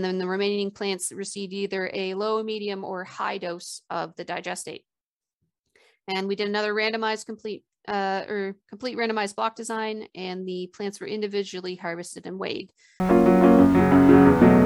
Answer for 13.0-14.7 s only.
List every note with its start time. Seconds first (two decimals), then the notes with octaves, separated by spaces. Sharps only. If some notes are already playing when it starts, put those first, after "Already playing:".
Already playing: F#3
13.09 A#3 C#4 F4
13.26 F#3
13.41 A#3 C#4 F4
13.58 F#2
13.75 C#3 F#3
13.91 F#2
14.09 C#3 F#3
14.25 E2
14.41 B2 F#3 A3